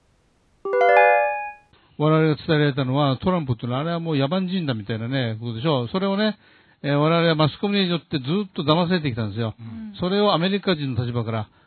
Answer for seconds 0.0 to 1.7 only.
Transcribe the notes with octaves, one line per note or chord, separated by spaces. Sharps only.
G4
B4
F5
D5
G#5